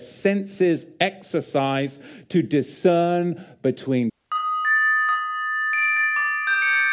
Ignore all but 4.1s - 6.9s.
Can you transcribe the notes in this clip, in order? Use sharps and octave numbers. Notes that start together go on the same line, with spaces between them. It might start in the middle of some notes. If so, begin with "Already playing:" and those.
D#6
A6
D#6
D7
A6
D6
G6
C#7